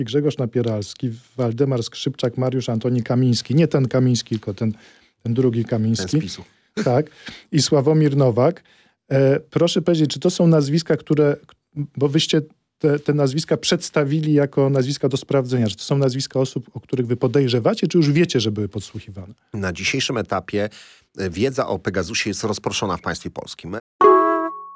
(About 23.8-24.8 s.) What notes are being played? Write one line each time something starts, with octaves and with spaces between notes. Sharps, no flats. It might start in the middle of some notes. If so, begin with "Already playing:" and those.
E4 F#4 G#4 C#6